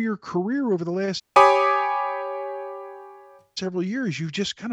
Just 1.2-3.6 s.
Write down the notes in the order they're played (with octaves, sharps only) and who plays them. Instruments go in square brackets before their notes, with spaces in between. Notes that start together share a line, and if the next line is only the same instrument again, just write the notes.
[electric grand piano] G4 C#5 G#5 B5 D6 D#6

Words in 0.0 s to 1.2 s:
your career over the last